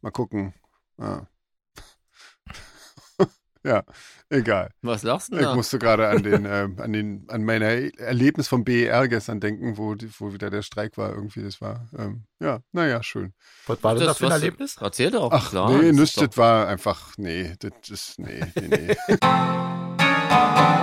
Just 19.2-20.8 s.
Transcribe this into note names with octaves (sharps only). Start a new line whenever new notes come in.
C3 F3 A3 A#3 C4
C#4 D4 A#4 C#5 D#5
D3 G#3 A#3 B3
D#3 F3 B3 C4 D4